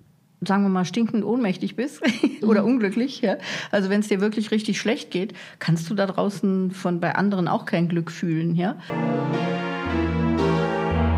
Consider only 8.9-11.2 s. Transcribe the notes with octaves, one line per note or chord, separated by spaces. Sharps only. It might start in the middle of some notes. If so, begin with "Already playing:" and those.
Already playing: C#3 E3 A#3 D4
F3 C#4 F4 A#4
E2 E3 A#3 E4
E3 A3 C#4 G4 A#4
E2 E3 A#3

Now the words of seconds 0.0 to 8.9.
sagen wir mal, stinkend ohnmächtig bist oder mhm. unglücklich, ja. Also wenn es dir wirklich richtig schlecht geht, kannst du da draußen von bei anderen auch kein Glück fühlen, ja.